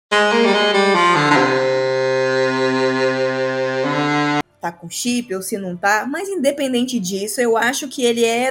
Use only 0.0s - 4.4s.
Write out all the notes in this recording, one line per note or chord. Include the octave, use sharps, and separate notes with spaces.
G#3
A#3
G3
G#3
G3
F3
D3
D3
C3
D3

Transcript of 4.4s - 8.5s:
tá com chip ou se não tá, mas independente disso, eu acho que ele é